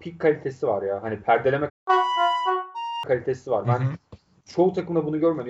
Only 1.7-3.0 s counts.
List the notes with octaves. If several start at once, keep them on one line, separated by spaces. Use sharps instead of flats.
F#4 B5
F4
F#4
A#5